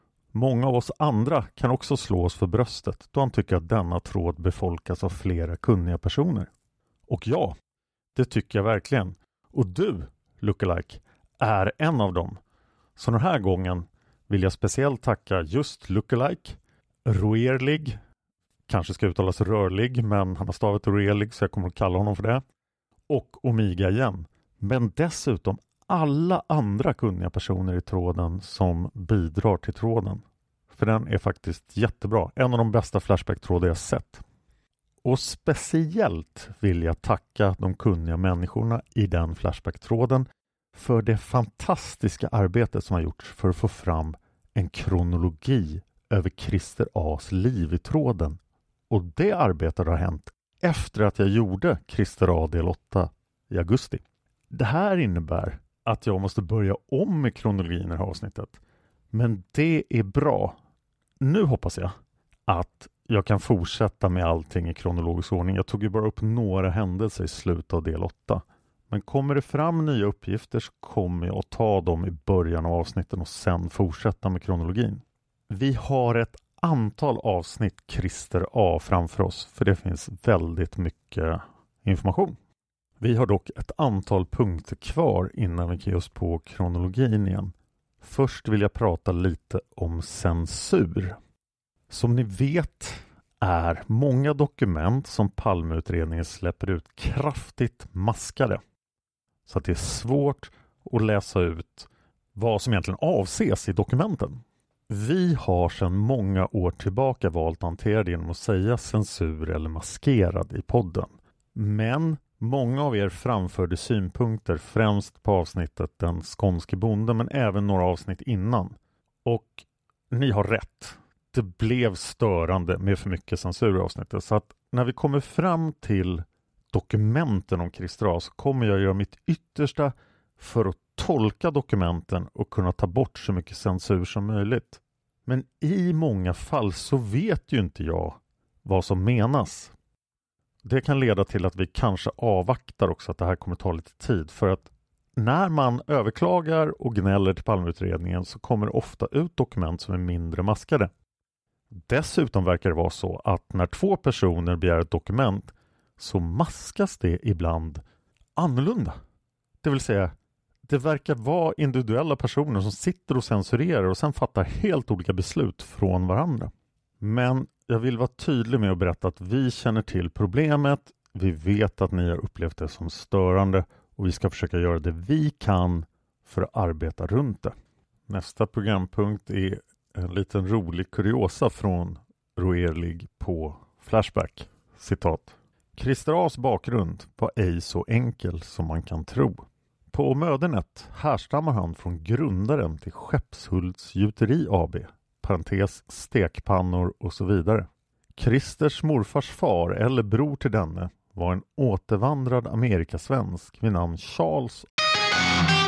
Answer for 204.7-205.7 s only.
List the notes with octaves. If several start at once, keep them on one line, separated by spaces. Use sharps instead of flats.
D#5
G#4
F2 F#5
G4